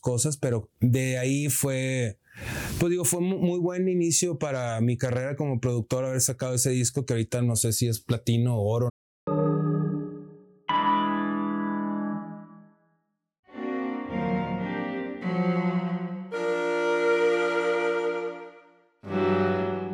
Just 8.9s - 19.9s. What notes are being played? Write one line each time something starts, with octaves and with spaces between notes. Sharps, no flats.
D#3 F#3 D4 G#4
E3 G#3 D4 B5
A#3 C4 D4 F#4
D#2 A#2 F3 F#3 A#4 F5
A#3 C4 D4 G4
F3 F#3
F3 D4 A#4
G2 E3 F#3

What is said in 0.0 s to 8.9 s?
cosas, pero de ahí fue pues digo, fue muy buen inicio para mi carrera como productor haber sacado ese disco que ahorita no sé si es platino o oro.